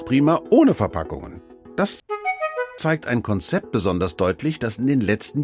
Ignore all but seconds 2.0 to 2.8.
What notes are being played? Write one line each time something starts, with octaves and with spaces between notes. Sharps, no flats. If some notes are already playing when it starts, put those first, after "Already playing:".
G#4
F#5
D#5
B4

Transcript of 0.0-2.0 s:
prima ohne Verpackungen. Das